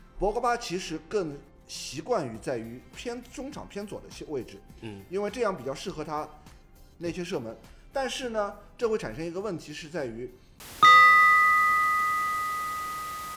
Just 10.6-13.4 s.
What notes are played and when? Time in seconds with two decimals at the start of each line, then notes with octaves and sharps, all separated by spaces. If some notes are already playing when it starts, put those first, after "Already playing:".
10.83 D#6 B6